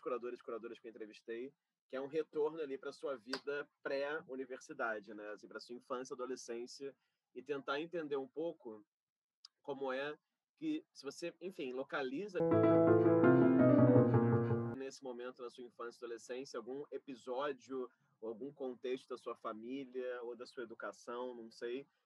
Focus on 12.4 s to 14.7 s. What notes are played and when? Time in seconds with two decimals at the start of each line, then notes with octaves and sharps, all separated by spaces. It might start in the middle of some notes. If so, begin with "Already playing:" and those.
Already playing: E3
12.51 A2 E4
12.63 E4
12.70 E3
12.75 E4
12.87 A2 F4
13.05 E3 E4
13.23 C3 F4
13.41 C3 E4
13.59 B2 D#4
13.69 D4
13.78 B2 C#4
13.87 B3
13.95 A#2 C4
14.14 A#2
14.32 A#2
14.50 A#2